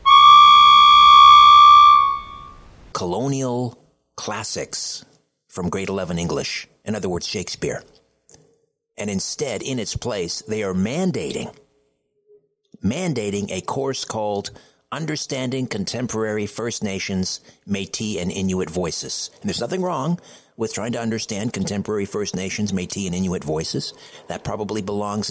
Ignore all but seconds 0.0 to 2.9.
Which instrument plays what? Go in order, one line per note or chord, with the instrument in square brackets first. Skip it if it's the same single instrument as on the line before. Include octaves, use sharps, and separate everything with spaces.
[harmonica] C#6 D6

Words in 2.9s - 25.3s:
colonial classics from grade 11 English. In other words, Shakespeare. And instead, in its place, they are mandating mandating a course called Understanding Contemporary First Nations, Metis, and Inuit Voices. And there's nothing wrong with trying to understand contemporary First Nations, Metis, and Inuit voices. That probably belongs